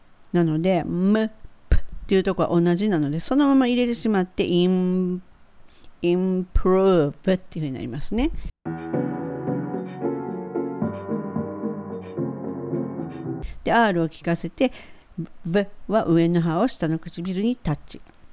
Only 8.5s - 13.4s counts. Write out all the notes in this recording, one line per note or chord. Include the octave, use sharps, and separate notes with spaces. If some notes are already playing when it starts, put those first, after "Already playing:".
E2
C#3 F#3 B3 D4
E2
C#3 F#3 B3 D4
F#3
A#3 C#4 F4 A4
F#3
A#3 C#4 F4 A4
G2
D#3 G#3
G2
D#3 G#3
F#2
C#3 F3 A3 C4
F#2
C#3 F3 A3 C4
E2
C3 E3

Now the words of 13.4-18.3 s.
で、R を聞かせて、V は上の歯を下の唇にタッチ。